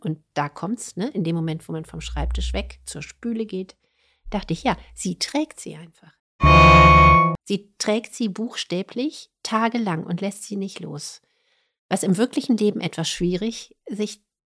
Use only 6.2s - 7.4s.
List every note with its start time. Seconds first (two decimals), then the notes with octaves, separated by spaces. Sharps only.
6.43 D2 E3 F3 D#5 C#6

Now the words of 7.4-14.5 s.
Sie trägt sie buchstäblich tagelang und lässt sie nicht los. Was im wirklichen Leben etwas schwierig sich